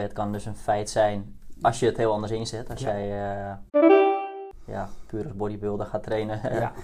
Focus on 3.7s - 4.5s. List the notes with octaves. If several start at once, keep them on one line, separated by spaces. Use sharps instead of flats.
D4
E4
G4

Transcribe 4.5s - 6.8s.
ja, puur als bodybuilder gaat trainen ja.